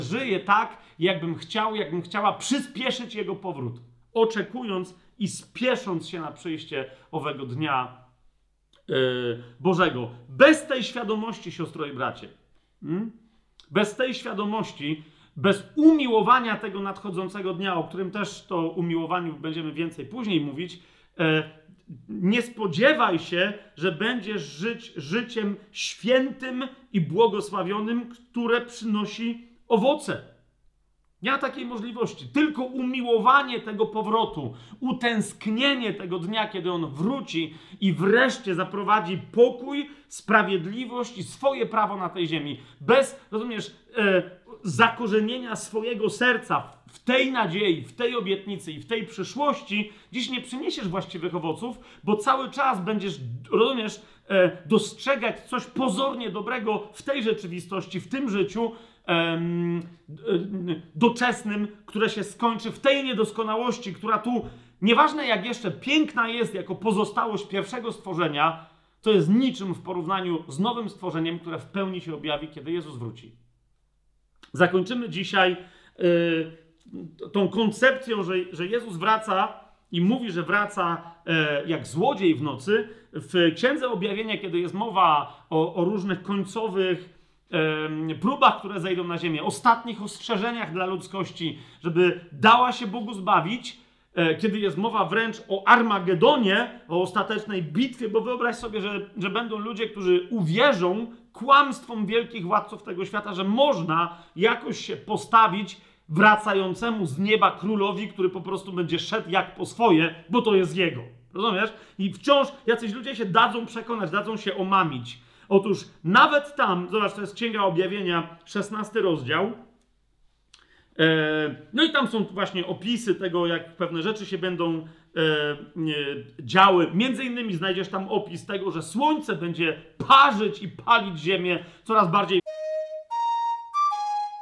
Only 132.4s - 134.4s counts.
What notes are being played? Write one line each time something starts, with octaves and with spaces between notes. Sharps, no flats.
D#5
A#5
D6
G#5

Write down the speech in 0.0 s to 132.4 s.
żyję tak, jakbym chciał, jakbym chciała przyspieszyć Jego powrót, oczekując i spiesząc się na przyjście owego dnia Bożego. Bez tej świadomości, siostro i bracie, hmm? bez tej świadomości bez umiłowania tego nadchodzącego dnia, o którym też to umiłowaniu będziemy więcej później mówić, e, nie spodziewaj się, że będziesz żyć życiem świętym i błogosławionym, które przynosi owoce. Nie ma takiej możliwości. Tylko umiłowanie tego powrotu, utęsknienie tego dnia, kiedy on wróci i wreszcie zaprowadzi pokój, sprawiedliwość i swoje prawo na tej ziemi. Bez, rozumiesz, e, zakorzenienia swojego serca w tej nadziei, w tej obietnicy i w tej przyszłości, dziś nie przyniesiesz właściwych owoców, bo cały czas będziesz, rozumiesz, e, dostrzegać coś pozornie dobrego w tej rzeczywistości, w tym życiu, doczesnym, które się skończy w tej niedoskonałości, która tu, nieważne jak jeszcze piękna jest jako pozostałość pierwszego stworzenia, to jest niczym w porównaniu z nowym stworzeniem, które w pełni się objawi, kiedy Jezus wróci. Zakończymy dzisiaj yy, tą koncepcją, że, że Jezus wraca i mówi, że wraca e, jak złodziej w nocy. W Księdze Objawienia, kiedy jest mowa o, o różnych końcowych próbach, które zejdą na ziemię, ostatnich ostrzeżeniach dla ludzkości, żeby dała się Bogu zbawić, e, kiedy jest mowa wręcz o Armagedonie, o ostatecznej bitwie, bo wyobraź sobie, że, że będą ludzie, którzy uwierzą kłamstwom wielkich władców tego świata, że można jakoś się postawić wracającemu z nieba królowi, który po prostu będzie szedł jak po swoje, bo to jest jego. Rozumiesz? I wciąż jacyś ludzie się dadzą przekonać, dadzą się omamić. Otóż nawet tam, zobacz, to jest Księga Objawienia, 16 rozdział. E, no i tam są właśnie opisy tego, jak pewne rzeczy się będą e, działy. Między innymi znajdziesz tam opis tego, że słońce będzie parzyć i palić ziemię coraz bardziej,